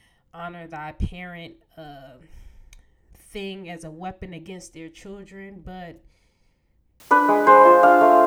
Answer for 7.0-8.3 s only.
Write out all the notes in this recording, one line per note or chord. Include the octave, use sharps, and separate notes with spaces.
D4 B4
G#3
G#3 C5
F4
D4 F5
A3